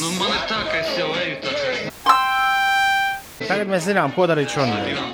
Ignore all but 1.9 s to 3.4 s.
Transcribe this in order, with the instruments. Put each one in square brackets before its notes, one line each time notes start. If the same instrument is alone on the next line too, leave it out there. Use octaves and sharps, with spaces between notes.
[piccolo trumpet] G5 [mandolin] C6 E6